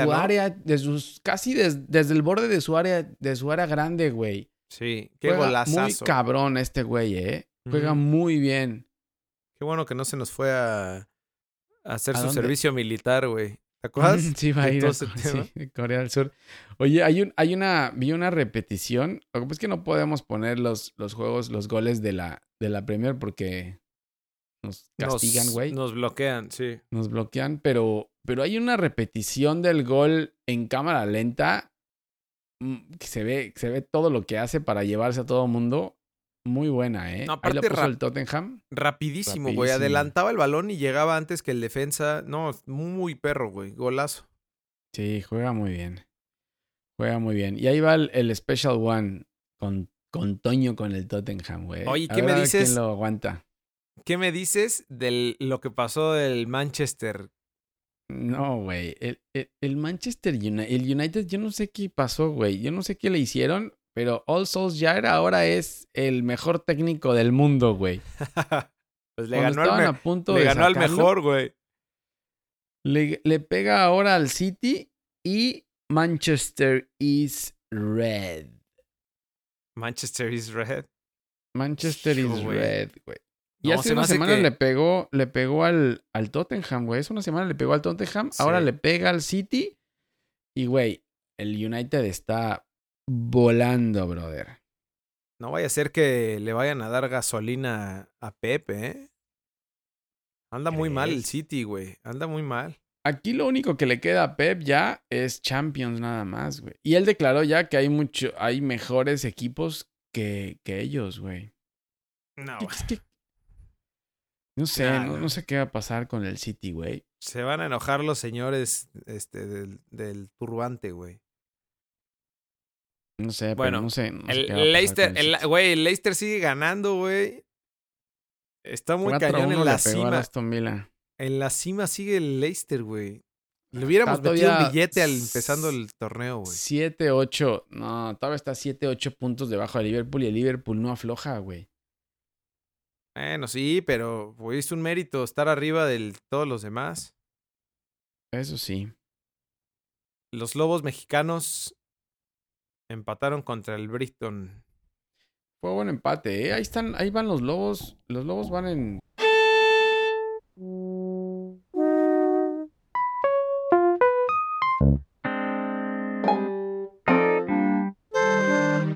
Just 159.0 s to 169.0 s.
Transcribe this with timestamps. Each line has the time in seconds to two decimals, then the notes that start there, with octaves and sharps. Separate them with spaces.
159.19 A4
160.59 F#3
161.75 D#4 F#4
162.95 B5
163.24 C#5
163.72 F4
164.01 B4
164.29 D#6
164.62 C6
164.81 C#2
165.25 G#3 C4 D4
166.24 G3 G#5
167.08 F3 C4 D#4 A4 D5
167.48 G3 A#3 D4
168.14 D#3 G3 A4 C5
168.47 D4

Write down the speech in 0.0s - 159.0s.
su área, desde casi desde el borde de su área, de su área grande, güey. Sí, qué golazo. Muy cabrón este güey, eh. Juega muy bien. Qué bueno que no se nos fue a, hacer su servicio militar, güey. ¿Te acuerdas? Sí, va a ir a, sí, Corea del Sur. Oye, hay, un, hay una, vi una repetición. Lo que pasa es que no podemos poner los, los juegos, los goles de la, de la Premier porque nos castigan, güey. Nos, bloquean, sí. Nos bloquean, pero, pero hay una repetición del gol en cámara lenta que se ve, se ve todo lo que hace para llevarse a todo mundo. Muy buena, ¿eh? No, aparte el Tottenham. Rapidísimo, güey. Adelantaba el balón y llegaba antes que el defensa. No, muy perro, güey. Golazo. Sí, juega muy bien. Juega muy bien. Y ahí va el, Special One con, con Toño con el Tottenham, güey. Oye, ¿qué me dices? ¿Quién lo aguanta? ¿Qué me dices de lo que pasó del Manchester? No, güey. El, el, Manchester United, el United, yo no sé qué pasó, güey. Yo no sé qué le hicieron, pero All Souls ya ahora es el mejor técnico del mundo, güey. pues le ganó, al, a punto le ganó al mejor, güey. Le, le, pega ahora al City y Manchester is red. Manchester is red. Manchester is red, güey. Y hace una semana le pegó, le pegó al, al Tottenham, güey. Hace una semana le pegó al Tottenham. Ahora le pega al City. Y, güey, el United está volando, brother. No vaya a ser que le vayan a dar gasolina a Pepe, ¿eh? Anda muy mal el City, güey. Anda muy mal. Aquí lo único que le queda a Pep ya es Champions nada más, güey. Y él declaró ya que hay mucho, hay mejores equipos que, que ellos, güey. No, No sé, no, sé qué va a pasar con el City, güey. Se van a enojar los señores este, del, del turbante, güey. No sé, bueno, no sé. el, Leicester, güey, el Leicester sigue ganando, güey. Está muy cañón en la cima. En la cima sigue el Leicester, güey. Le hubiéramos metido un billete al empezando el torneo, güey. 7, 8. No, todavía está 7, 8 puntos debajo de Liverpool y el Liverpool no afloja, güey. Bueno, sí, pero es un mérito estar arriba de todos los demás. Eso sí. Los Lobos mexicanos Empataron contra el Bristol. Fue buen empate, ¿eh? Ahí están, ahí van los Lobos. Los Lobos van en,